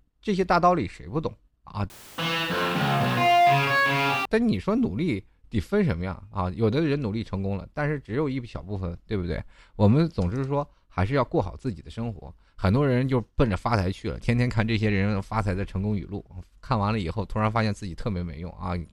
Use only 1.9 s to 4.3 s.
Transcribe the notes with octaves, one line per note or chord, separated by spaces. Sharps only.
E3
F2
C#2
B1
F4
C#3
C#5
C#3
G4